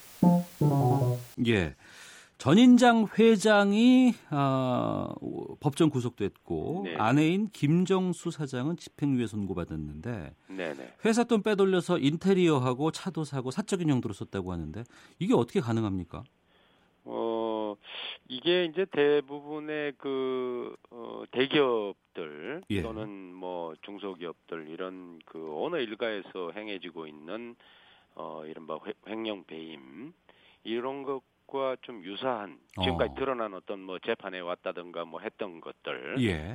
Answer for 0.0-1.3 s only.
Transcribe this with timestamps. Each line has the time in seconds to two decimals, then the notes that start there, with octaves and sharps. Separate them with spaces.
0.22 F3
0.61 D3
0.71 C#3
0.81 B2
0.90 C#3
1.01 B2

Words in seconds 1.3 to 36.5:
예. 전인장 회장이 어, 법정 구속됐고 네 아내인 김정수 사장은 집행유예 선고받았는데 네네. 회사 돈 빼돌려서 인테리어하고 차도 사고 사적인 용도로 썼다고 하는데 이게 어떻게 가능합니까? 어 이게 이제 대부분의 그 어, 대기업들 예. 또는 뭐 중소기업들 이런 그 어느 일가에서 행해지고 있는 어 이른바 횡령 배임 이런 것 과 좀 유사한 지금까지 어. 드러난 어떤 뭐 재판에 왔다든가 뭐 했던 것들 예.